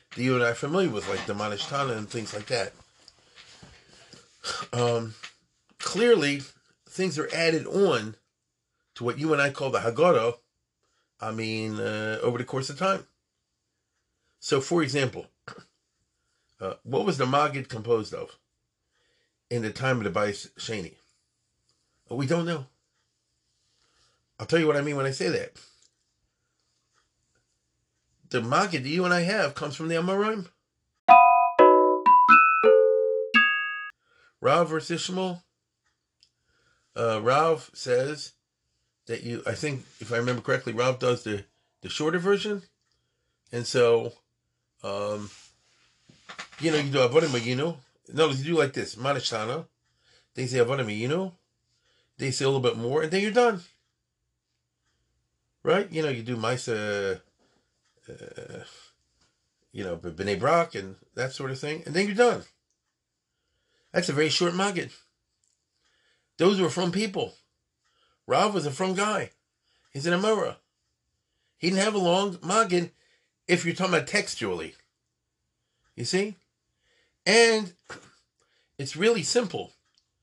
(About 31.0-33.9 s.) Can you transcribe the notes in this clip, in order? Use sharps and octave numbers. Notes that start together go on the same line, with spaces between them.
F5 F#5 B5 D#6 D#7
D#4 F#4 B4 C#5 D#5 B5
B5
E6 F#6 D#7 E7
A4 C5
D#6 G#6 C#7 E7 F7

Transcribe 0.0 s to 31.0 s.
that you and I are familiar with, like the Manishtana and things like that. Um, clearly, things are added on to what you and I call the Haggadah, I mean, uh, over the course of time. So, for example, uh, what was the Magid composed of in the time of the Bais Sheni? we don't know. I'll tell you what I mean when I say that. The Maggid that you and I have comes from the Amoraim.